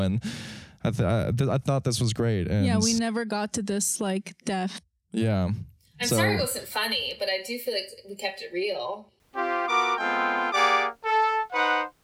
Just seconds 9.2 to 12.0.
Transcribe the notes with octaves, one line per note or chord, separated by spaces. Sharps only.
C4 F4 G4
B3 F4 F#4 A#4 D6
G#3 B3 C4 F4 A4 G5
A#3 G4 G#4 D5 F#5 D6
A4
D#4 B4 C5 F#5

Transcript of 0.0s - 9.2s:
And I th- I, th- I thought this was great. And Yeah, we never got to this like depth. yeah. I'm So- sorry it wasn't funny, but I do feel like we kept it real.